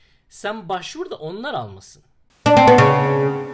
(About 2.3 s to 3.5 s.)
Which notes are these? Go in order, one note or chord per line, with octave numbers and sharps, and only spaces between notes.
D4
C4
B3
C#3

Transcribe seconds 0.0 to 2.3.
sen başvur da onlar almasın.